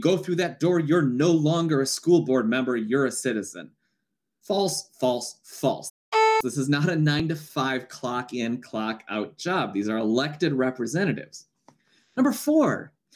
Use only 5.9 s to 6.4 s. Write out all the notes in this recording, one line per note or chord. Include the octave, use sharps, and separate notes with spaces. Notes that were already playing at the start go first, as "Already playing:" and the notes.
A4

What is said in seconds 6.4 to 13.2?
This is not a nine to five clock in, clock out job. These are elected representatives. Number four,